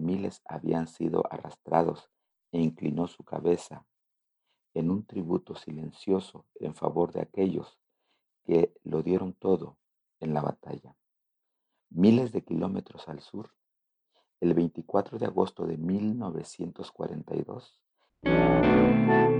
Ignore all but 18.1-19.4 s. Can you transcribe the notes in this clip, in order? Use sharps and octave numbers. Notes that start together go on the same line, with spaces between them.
B1 E3 C#4 D4
B2 D#3 A3 B3 C4
E4 F#4 A4 A5